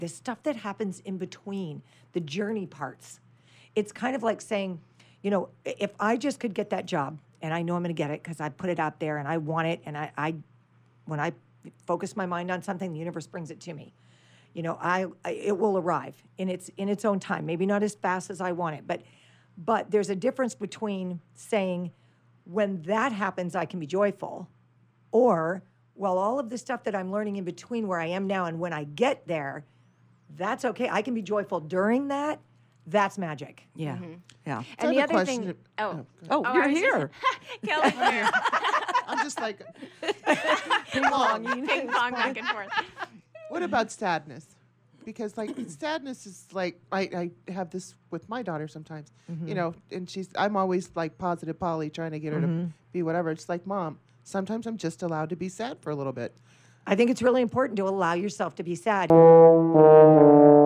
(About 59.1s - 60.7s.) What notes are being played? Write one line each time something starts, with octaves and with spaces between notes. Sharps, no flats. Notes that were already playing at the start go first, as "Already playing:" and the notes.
Already playing: E3
D#3
D3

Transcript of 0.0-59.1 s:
The stuff that happens in between the journey parts. It's kind of like saying, you know, if I just could get that job, and I know I'm going to get it because I put it out there and I want it, and I, I when I focus my mind on something, the universe brings it to me. You know, I, I it will arrive in its in its own time. Maybe not as fast as I want it, but but there's a difference between saying when that happens, I can be joyful, or well, all of the stuff that I'm learning in between where I am now and when I get there, that's okay. I can be joyful during that. That's magic. Yeah. Mm-hmm. Yeah. I And the have other question. thing, Oh, oh, Oh, Oh, you're I was just- here. Kelly's here. I'm just like, Ping pong. Ping pong back and forth. what about sadness? Because like sadness is like I, I have this with my daughter sometimes, you mm-hmm. know, and she's I'm always like positive Polly trying to get her to mm-hmm. be whatever. It's like mom, sometimes I'm just allowed to be sad for a little bit. I think it's really important to allow yourself to be sad.